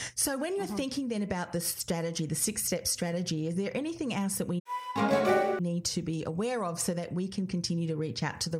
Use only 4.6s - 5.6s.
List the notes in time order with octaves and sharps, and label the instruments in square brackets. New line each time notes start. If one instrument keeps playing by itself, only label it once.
[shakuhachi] B5
[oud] G#3 A#3 C#4 [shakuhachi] C6
[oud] D2 A3 F#4 [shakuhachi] C#5
[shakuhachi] F#4 [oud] G4 D5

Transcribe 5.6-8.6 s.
need to be aware of so that we can continue to reach out to the